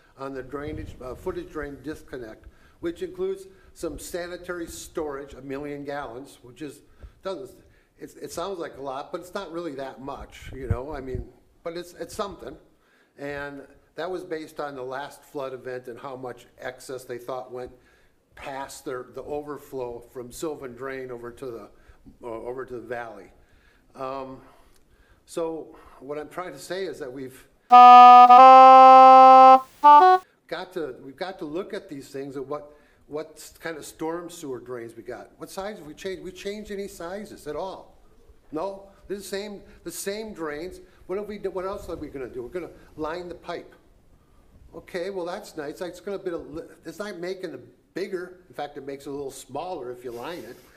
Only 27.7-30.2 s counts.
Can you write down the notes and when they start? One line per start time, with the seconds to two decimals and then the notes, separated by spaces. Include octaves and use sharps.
27.72 B3
28.29 B3
28.37 C4
29.84 D4
30.00 F#4